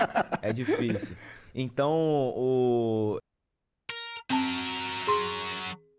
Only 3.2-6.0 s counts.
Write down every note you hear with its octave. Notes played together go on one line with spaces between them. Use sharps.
A#4
F#3 C4 A#4 A5
G#4 C6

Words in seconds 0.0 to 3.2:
É difícil. Então, o...